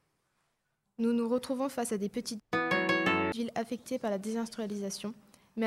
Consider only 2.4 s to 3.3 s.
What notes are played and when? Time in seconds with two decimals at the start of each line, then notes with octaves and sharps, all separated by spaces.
2.53 E3 B3
2.71 F#3 C#5
2.89 E3 C#5
3.06 F#2 A4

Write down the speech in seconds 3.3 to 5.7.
villes affectées par la désindustrialisation, mais